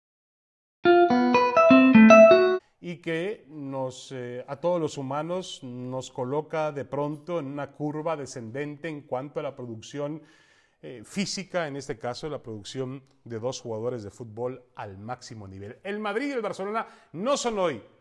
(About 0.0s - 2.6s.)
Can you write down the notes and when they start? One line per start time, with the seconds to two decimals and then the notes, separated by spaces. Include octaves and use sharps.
0.85 F4
1.10 B3
1.34 B4
1.57 E5
1.71 C4
1.95 A3
2.10 E5
2.31 F#4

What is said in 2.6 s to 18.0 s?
y que nos, eh, a todos los humanos nos coloca de pronto en una curva descendente en cuanto a la producción eh, física, en este caso la producción de dos jugadores de fútbol al máximo nivel. El Madrid y el Barcelona no son hoy